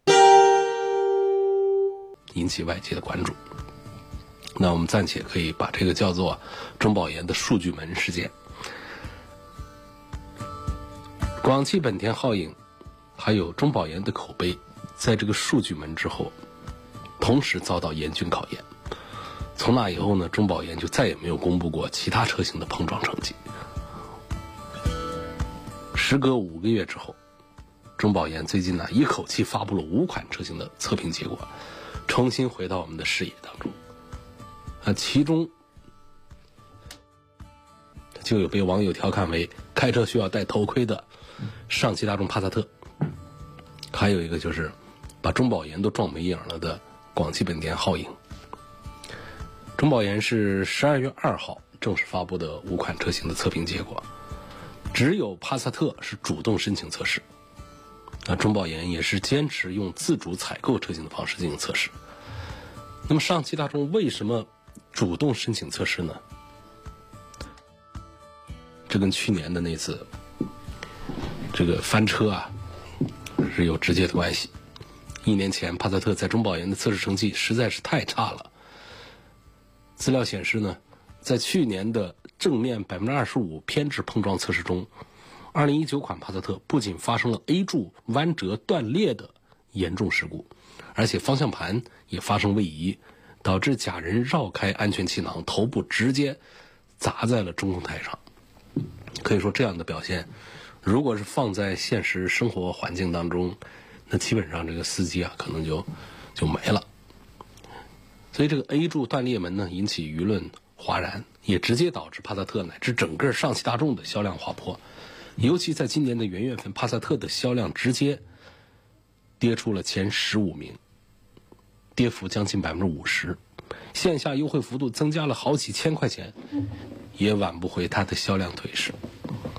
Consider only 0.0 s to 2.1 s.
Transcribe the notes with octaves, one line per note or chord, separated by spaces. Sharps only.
G4 A#4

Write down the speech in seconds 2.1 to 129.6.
引起外界的关注。那我们暂且可以把这个叫做中保研的数据门事件。广汽本田皓影还有中保研的口碑，在这个数据门之后。同时遭到严峻考验。从那以后呢，中保研就再也没有公布过其他车型的碰撞成绩。时隔五个月之后，中保研最近呢一口气发布了五款车型的测评结果，重新回到我们的视野当中。啊，其中就有被网友调侃为开车需要戴头盔的上汽大众帕萨特，还有一个就是把中保研都撞没影了的。广汽本田皓影，中保研是十二月二号正式发布的五款车型的测评结果，只有帕萨特是主动申请测试，那中保研也是坚持用自主采购车型的方式进行测试。那么上汽大众为什么主动申请测试呢？这跟去年的那次这个翻车啊是有直接的关系。一年前，帕萨特在中保研的测试成绩实在是太差了。资料显示呢，在去年的正面百分之二十五偏置碰撞测试中，二零一九款帕萨特不仅发生了 A 柱弯折断裂的 严重事故，而且方向盘也发生位移，导致假人绕开安全气囊，头部直接砸在了中控台上。可以说，这样的表现，如果是放在现实生活环境当中，那基本上这个司机啊，可能就就没了。所以这个 A 柱断裂门呢，引起舆论 哗然，也直接导致帕萨特乃至整个上汽大众的销量滑坡。尤其在今年的元月份，帕萨特的销量直接跌出了前十五名，跌幅将近百分之五十。线下优惠幅度增加了好几千块钱，也挽不回它的销量颓势。